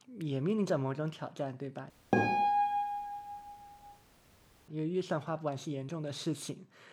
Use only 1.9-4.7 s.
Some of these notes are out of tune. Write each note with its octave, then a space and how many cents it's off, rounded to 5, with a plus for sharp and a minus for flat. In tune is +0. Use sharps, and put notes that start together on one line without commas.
G#5 -25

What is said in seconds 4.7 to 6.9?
因为预算花不完是严重的事情，